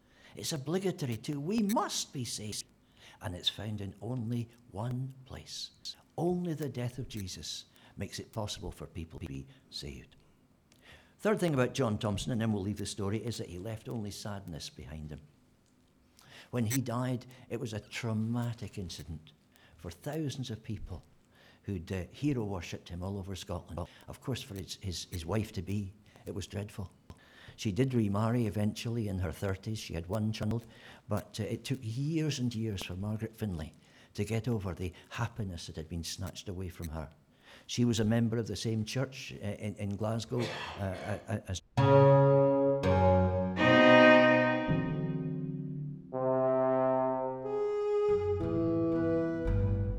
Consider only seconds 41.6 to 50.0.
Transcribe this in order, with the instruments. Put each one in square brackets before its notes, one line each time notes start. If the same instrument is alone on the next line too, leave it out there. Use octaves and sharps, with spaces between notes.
[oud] C#3
F#2
[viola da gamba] B2 C4 D#4
[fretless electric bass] D3 E3 F#3 C4
[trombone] C3
[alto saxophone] G#4
[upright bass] F#2
[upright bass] A2 D#3 [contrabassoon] E3
[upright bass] G2 B3 [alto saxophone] B4
[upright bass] G1 A2